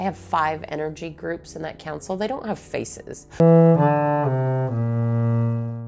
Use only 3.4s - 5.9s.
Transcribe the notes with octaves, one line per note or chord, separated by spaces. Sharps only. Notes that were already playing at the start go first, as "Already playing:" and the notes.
Already playing: E3
D3
C3
A#2